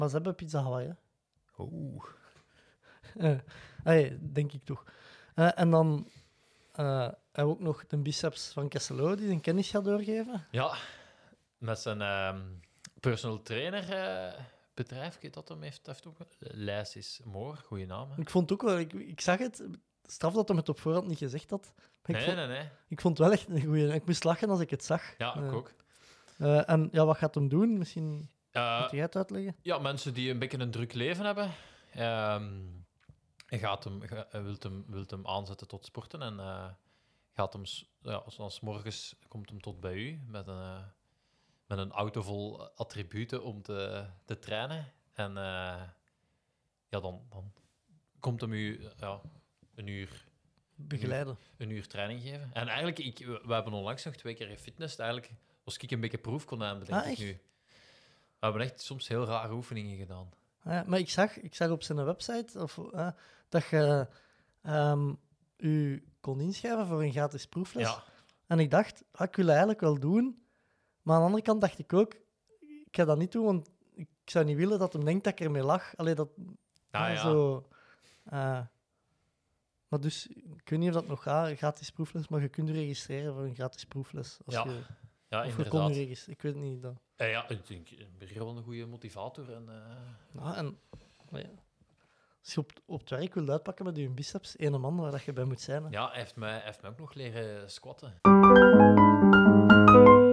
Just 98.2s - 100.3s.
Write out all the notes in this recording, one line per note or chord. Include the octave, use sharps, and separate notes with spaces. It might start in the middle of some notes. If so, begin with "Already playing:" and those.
G3 D6
D6
B3
G6
F6
G#2
G#5
D4 B5
G3
F6
G#2
G#2 F6
D#6
B3
C6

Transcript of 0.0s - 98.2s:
Maar ze hebben pizza Hawaii, hè? Oeh. Eh, allee, denk ik toch. En dan hebben we ook nog de biceps van Kesselo, die zijn kennis gaat doorgeven. Ja, met zijn ehm, personal trainer bedrijf, dat hem heeft, heeft ook Lijs is Moor, goede naam. hè? Ik vond ook wel, ik, ik zag het, straf dat hij het op voorhand niet gezegd had. Nee, vond, nee, nee. ik vond het wel echt een goeie. Ik moest lachen als ik het zag. Ja, ik Eh, ook. en ja, wat gaat hem doen? Misschien moet jij het uitleggen? ja, mensen die een beetje een druk leven hebben, ehm, gaat hem, eh, wilt, hem, wilt hem aanzetten tot sporten en eh, gaat hem, ja, zoals morgens komt hem tot bij u met een, eh, met een auto vol attributen om te, te trainen. En ja, dan, dan komt hem u ja, een uur Begeleiden. een uur training geven. En eigenlijk, ik, we hebben onlangs nog twee keer gefitnessd. Eigenlijk was ik een beetje proefkonijn, bedenk Ah, ik echt? nu. We hebben echt soms heel rare oefeningen gedaan. Ja, maar ik zag, ik zag op zijn website of, eh, dat je ehm, u kon inschrijven voor een gratis proefles. Ja, En ik dacht, ah, ik wil dat eigenlijk wel doen. Maar aan de andere kant dacht ik ook, ik ga dat niet doen, want ik zou niet willen dat hem denkt dat ik ermee lach. Allee, dat... Ah, ja. Zo, eh, maar dus, ik weet niet of dat nog gaat, gratis proefles, maar je kunt je registreren voor een gratis proefles. Als Ja, je, ja of inderdaad. ik weet niet. Dat. Eh, ja, ik denk, ik ben een goede motivator. En, eh, Nou, en, ja. Als je op, op het werk wilt uitpakken met je biceps, ene man waar dat je bij moet zijn. hè. ja, hij heeft, mij, heeft mij ook nog leren squatten.